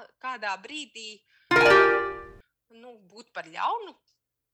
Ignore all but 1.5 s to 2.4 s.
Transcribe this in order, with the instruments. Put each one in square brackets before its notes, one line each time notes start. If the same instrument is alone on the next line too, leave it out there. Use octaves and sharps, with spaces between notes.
[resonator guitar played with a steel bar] F4
A#4
G#5
D5
G4